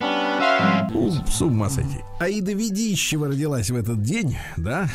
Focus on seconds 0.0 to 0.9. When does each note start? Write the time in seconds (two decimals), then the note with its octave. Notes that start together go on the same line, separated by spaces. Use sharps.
0.01 G3 B3 C#4 D4
0.40 C#4 F#4 B4 E5 F5 C6
0.59 G#2 F3 G3 C4 C#4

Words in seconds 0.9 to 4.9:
У, с ума сойти. Аида Ведищева родилась в этот день, да?